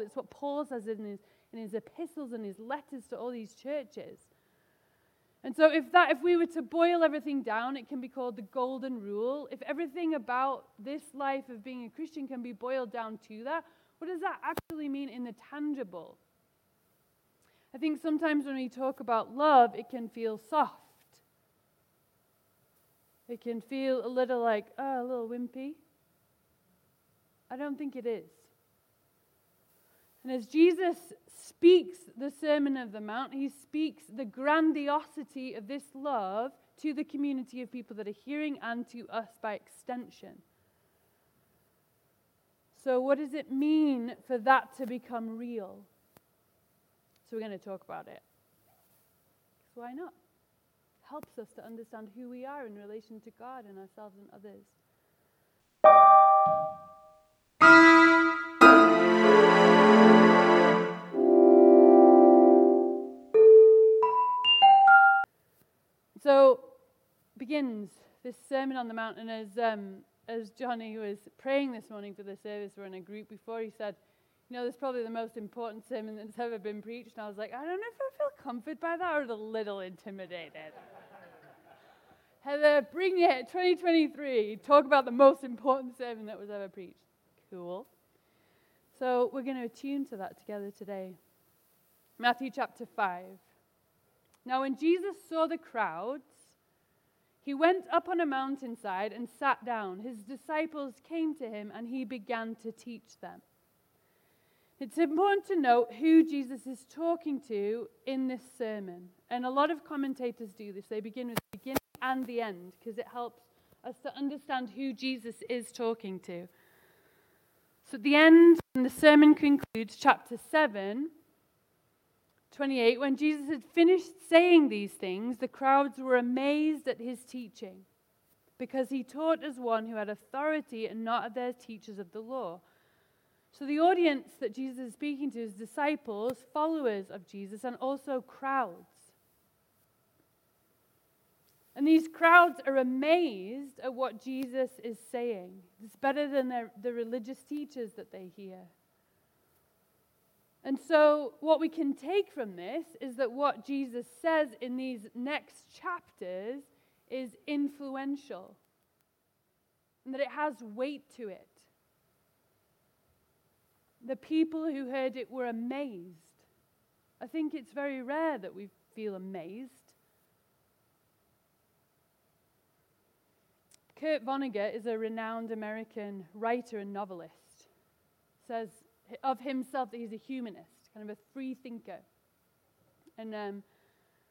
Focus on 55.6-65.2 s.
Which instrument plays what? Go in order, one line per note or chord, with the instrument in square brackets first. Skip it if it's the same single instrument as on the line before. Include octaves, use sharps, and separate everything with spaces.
[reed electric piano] D#5 G5 D6
[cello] E4 [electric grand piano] D#6 F6
[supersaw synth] F3 A3 B5 [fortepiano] E4 D#6 F6
[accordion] C4 D4 C#5 [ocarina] G#4
[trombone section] C4 D4 E4 F4 G4
[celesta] A4
B5
F7
G5
F6